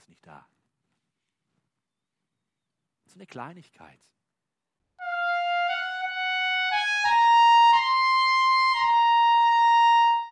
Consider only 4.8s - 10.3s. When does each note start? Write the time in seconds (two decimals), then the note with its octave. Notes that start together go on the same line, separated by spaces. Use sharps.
5.01 F5
5.69 F#5
6.03 F#5
6.72 G#5
7.05 A#5
7.73 C6
8.75 A#5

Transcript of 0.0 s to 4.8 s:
ist nicht da. So eine Kleinigkeit.